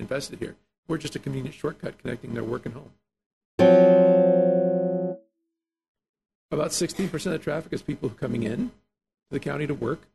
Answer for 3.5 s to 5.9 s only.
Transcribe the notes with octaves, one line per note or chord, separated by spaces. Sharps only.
F3 F#3 C4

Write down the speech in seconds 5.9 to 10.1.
About 16% of the traffic is people coming in to the county to work.